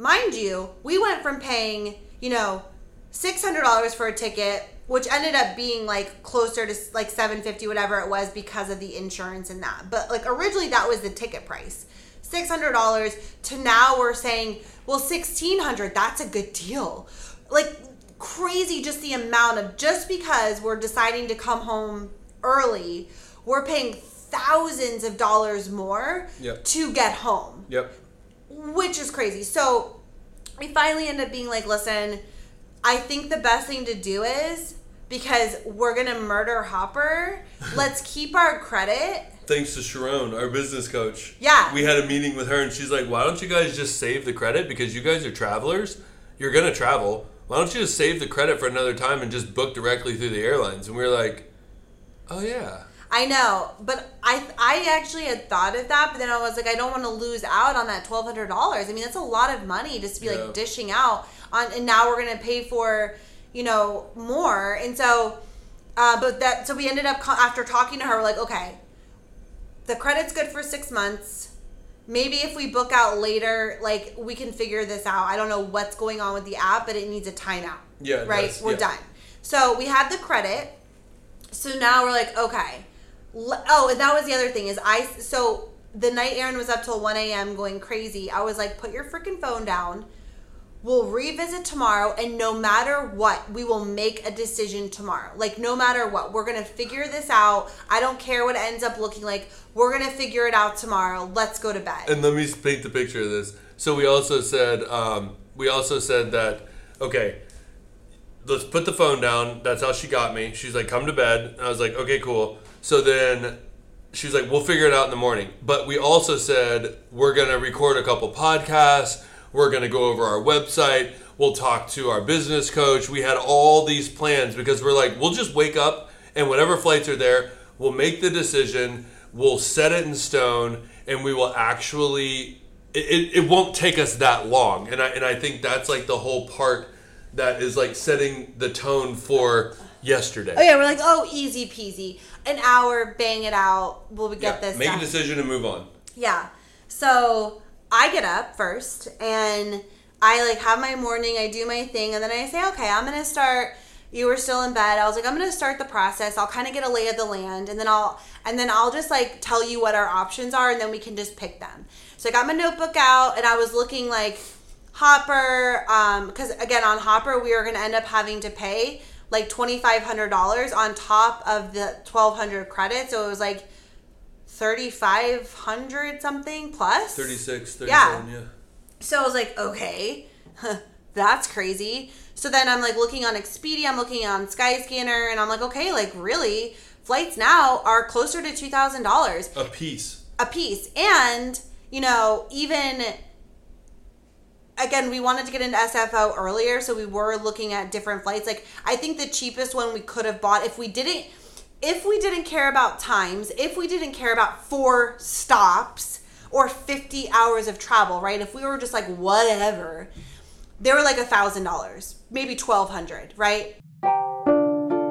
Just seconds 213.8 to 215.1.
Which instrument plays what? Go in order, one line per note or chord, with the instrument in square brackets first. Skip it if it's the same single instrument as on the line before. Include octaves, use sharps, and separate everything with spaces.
[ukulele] G4 C5 G5 A#5
[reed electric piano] D4 [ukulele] F4 A4 D5
[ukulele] F4 A4 D5